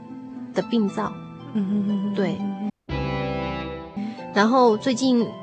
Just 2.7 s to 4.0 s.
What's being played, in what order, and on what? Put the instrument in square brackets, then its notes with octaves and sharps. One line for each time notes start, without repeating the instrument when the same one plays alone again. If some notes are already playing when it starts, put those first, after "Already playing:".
[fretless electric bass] C#2 [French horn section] G3 C4 [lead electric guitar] E4 B4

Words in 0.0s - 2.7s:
的病灶，嗯哼哼哼，对，